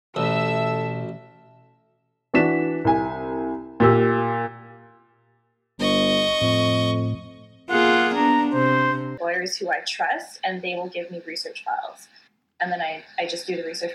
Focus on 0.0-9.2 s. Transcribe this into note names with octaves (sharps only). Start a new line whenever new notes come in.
A1 B2 A4 E5 E6
E3 D4 F#4 B6 E7
C2 G#5
A#2 G4 E6
G1 D#5 C#6
F2 A2
A#3 F4 G#4 F#5
B3 D4 A#5
C3 C5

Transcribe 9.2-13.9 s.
lawyers who I trust, and they will give me research files, and then I I just do the research